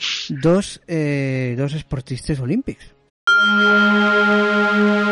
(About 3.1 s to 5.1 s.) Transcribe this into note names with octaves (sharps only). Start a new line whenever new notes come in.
G#3 F6